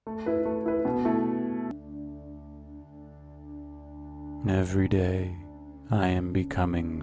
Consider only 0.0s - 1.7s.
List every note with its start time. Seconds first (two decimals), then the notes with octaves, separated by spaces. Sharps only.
0.07 A3
0.26 E4 B4
0.45 A3
0.66 E4 B4
0.85 B2
1.05 A3 E4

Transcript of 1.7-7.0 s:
Every day I am becoming